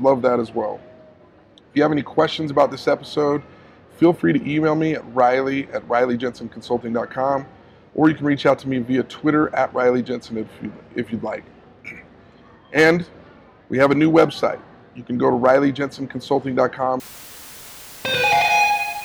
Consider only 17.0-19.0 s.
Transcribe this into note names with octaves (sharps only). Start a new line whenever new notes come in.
C5
B4
G#5
F5
G#5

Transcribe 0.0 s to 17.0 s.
love that as well. You have any questions about this episode, feel free to email me at riley at rileyjensenconsulting.com or you can reach out to me via Twitter at Riley Jensen if, you, if you'd like. And we have a new website. You can go to rileyjensenconsulting.com